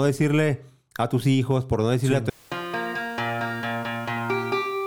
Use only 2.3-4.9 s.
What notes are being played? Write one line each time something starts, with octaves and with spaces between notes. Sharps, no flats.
F3
A#3
A#3
A#2
A#3
A#2
A#2
A#2
G4
G4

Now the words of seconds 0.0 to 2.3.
decirle a tus hijos, por no decirle a tu